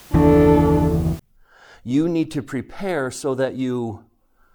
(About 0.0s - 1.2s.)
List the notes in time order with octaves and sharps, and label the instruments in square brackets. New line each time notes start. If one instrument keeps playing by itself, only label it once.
[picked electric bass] F#1 D#2 E3 [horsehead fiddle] D4 A4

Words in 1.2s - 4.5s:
You need to prepare so that you